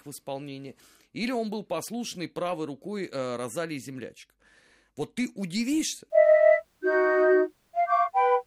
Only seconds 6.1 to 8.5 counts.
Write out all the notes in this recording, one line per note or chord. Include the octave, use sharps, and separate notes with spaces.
D#5 E5
D#4 F#4 G6
F5
F5 C#6 D6 G6
B4 G5 B5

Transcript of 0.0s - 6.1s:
их в исполнение? Или он был послушный правой рукой э, Розалии Землячка? Вот ты удивишься,